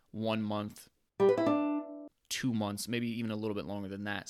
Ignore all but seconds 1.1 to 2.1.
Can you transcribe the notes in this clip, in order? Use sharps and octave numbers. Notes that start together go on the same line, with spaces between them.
G3
B4
E4
D4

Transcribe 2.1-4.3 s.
two months, maybe even a little bit longer than that.